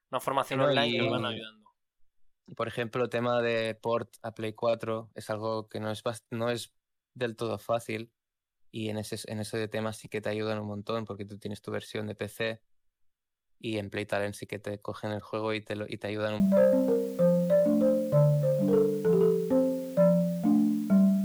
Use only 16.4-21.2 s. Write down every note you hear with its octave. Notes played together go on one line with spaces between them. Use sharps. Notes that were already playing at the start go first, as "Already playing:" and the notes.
Already playing: G3
D5
C5
C4
A#4
F3 C5
D5
A3 D4
C5
D3 D5
C5
G3 D4
A#4
A4
F3 A4
G4
A4
C4 C5
F3 D5
A3 D4
G3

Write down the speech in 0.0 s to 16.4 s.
Una formación online que van ayudando. Por ejemplo, el tema de port a Play 4 es algo que no es, no es del todo fácil y en ese, en ese tema sí que te ayudan un montón porque tú tienes tu versión de PC y en Playtalent sí que te cogen el juego y te, y te ayudan un